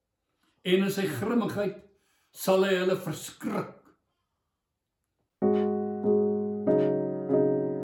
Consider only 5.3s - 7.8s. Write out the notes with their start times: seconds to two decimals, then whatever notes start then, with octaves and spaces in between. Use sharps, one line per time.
5.42 G#2 G#3 F#4
6.04 G#2 G#3 F#4
6.67 C#3 F#3 D#4
7.29 C#3 F#3 D#4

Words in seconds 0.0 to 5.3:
en in sy grimmigheid sal hy hulle verskrik